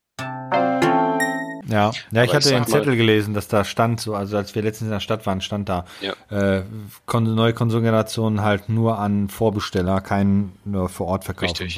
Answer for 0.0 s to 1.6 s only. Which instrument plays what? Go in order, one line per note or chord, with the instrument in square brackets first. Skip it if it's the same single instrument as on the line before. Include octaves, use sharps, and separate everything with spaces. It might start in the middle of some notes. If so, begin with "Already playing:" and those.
[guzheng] C3 A5
[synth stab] F#3 C5 [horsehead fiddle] C4 [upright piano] D5 F5
[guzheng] E3 A3 C#4 [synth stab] F4 [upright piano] A4 G5
[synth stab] A#6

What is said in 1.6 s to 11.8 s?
Ja, ja ich Aber hatte ich den Zettel gelesen, dass da stand, so, also als wir letztens in der Stadt waren, stand da, Ja. äh, kon neue Konsolengenerationen halt nur an Vorbesteller, kein nur vor Ort Verkauf Richtig.